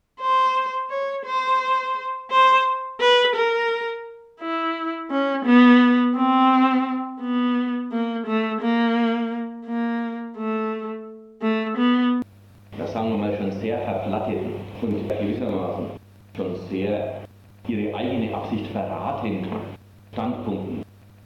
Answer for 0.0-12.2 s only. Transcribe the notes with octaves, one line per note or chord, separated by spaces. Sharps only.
C5
C#5
C5
C5
B4
A#4
E4
C#4
B3
C4
B3
A#3
A3
A#3
A#3
A3
A3
B3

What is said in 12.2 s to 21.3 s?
das sagen wir mal schon sehr verplatteten und gewissermaßen schon sehr ihre eigene Absicht verraten Standpunkten,